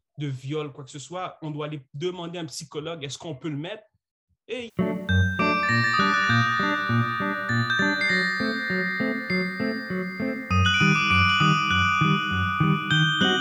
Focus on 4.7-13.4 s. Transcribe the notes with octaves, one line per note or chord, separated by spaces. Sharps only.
F#3 A3 D4
F#2 G6
F#3 A3 D4 D6 D7
A6
A#2 A#6
A6
D#6
G3 D4 F#6
F#6
A6
A#2 G6
G3 D4
A#2
G3 D4
A#2 A6
G6
G3 D4 A6
C7
F#3 A#6
A3 C4
F#3
A3 C4
F#3 C7
A3 C4
F#3
A3 C4
F#2 D#6 D#7
F#6 F#7
D7
D#3 G3 D#6 D#7
D6 D7
F#2 D6 D7
F#7
D#3 G3 D#6 D#7
F#2 F#6 F#7
D#3 G3
F#2
D#3 G3
D#3 G6 G7
G3 C4 D#4 F#4 F#6 F#7